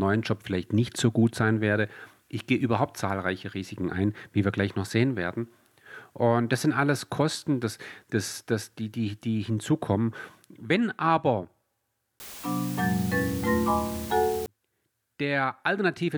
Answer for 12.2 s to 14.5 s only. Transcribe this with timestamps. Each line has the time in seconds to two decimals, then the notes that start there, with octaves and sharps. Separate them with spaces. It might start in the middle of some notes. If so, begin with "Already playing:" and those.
12.43 C3 F#3 B3 D4 D6
12.78 F#2 A#2 F#3 G#3 G6 A6
13.12 E2 A#2 C#4 B4 A6
13.43 D#2 A3 F4 B4 C6 A#6
13.66 D#5 G#5 B5 C6 D6
14.10 F#4 A4 F#5 G#5 A#5